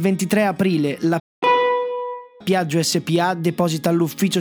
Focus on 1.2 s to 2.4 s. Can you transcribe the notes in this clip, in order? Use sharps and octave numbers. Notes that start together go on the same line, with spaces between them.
B4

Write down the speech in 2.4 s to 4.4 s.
Piaggio SPA deposita all'ufficio